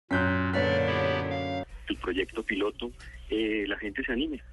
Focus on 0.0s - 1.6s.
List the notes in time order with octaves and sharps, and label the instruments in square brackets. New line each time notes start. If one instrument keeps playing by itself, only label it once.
[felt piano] F#2 [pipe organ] A#2 [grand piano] F#6 G6 B6
[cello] A#2 D3 [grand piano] B4 C#5 B6 [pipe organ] D5 F6
[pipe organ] B3 E4 G4
F5